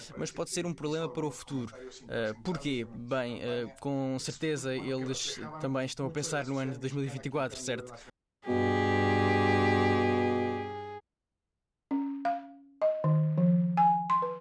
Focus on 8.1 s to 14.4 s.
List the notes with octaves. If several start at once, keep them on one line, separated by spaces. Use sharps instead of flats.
G2 B2 G4 G#4
C#4
F5
D#5
D#3
F3
G#5
C6
B4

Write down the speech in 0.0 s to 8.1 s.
mas pode ser um problema para o futuro. Uh, porquê? Bem, uh, com certeza eles também estão a pensar no ano de 2024, certo?